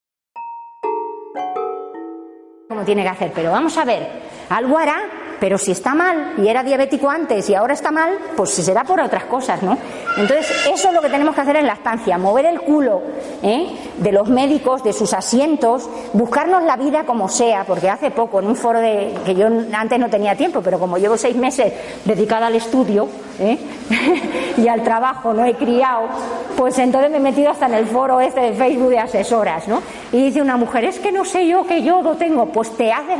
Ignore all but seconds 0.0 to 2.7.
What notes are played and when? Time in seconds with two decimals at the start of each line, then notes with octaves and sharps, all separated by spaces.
0.36 A#5
0.83 D#4 F#4 G#4 A4 A5 A#5
1.35 D4 C#5 F#5 G#5 C#6
1.56 G4 A4 A#4 G#5 D#6
1.94 E4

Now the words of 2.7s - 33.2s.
como tiene que hacer, pero vamos a ver, algo hará pero si está mal y era diabético antes y ahora está mal, pues será por otras cosas, ¿no? Entonces, eso es lo que tenemos que hacer en la estancia, mover el culo ¿eh? de los médicos, de sus asientos, buscarnos la vida como sea, porque hace poco, en un foro de, que yo antes no tenía tiempo, pero como llevo seis meses dedicada al estudio ¿eh? y al trabajo, no he criado, pues entonces me he metido hasta en el foro este de Facebook de asesoras, ¿no? Y dice una mujer, es que no sé yo qué yo lo tengo, pues te haces